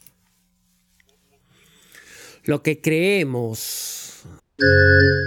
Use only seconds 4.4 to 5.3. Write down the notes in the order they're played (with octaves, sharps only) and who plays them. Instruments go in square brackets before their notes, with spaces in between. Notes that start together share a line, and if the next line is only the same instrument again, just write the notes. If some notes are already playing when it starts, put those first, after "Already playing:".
[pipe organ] F#2 C#3 C5 F#6 G#6 A6